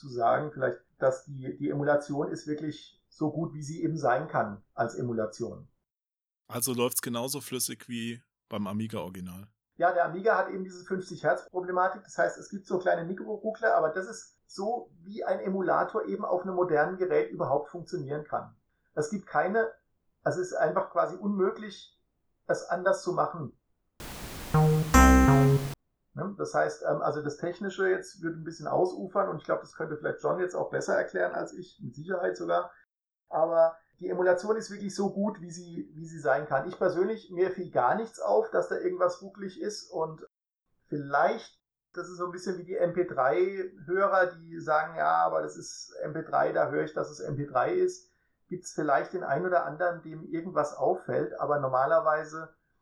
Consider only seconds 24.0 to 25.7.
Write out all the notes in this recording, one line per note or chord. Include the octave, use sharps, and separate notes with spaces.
D#3
C2 C4
C#3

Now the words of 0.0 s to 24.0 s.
zu sagen, vielleicht, dass die, die Emulation ist wirklich so gut, wie sie eben sein kann als Emulation. Also läuft's genauso flüssig wie beim Amiga-Original. Ja, der Amiga hat eben diese 50 Hertz Problematik. Das heißt, es gibt so kleine Mikroruckler, aber das ist so, wie ein Emulator eben auf einem modernen Gerät überhaupt funktionieren kann. Es gibt keine, also es ist einfach quasi unmöglich, es anders zu machen.